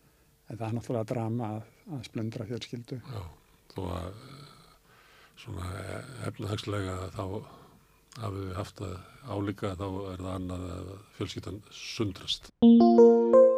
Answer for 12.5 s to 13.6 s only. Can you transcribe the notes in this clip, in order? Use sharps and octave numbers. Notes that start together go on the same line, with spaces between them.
A#3
F4
A#4
C5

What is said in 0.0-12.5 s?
en það er náttúrulega drama að, að splundra fjölskyldu Já, þó að svona efnahagslega þá hafið við haft að álíka þá er það annað að fjölskyldan sundrast.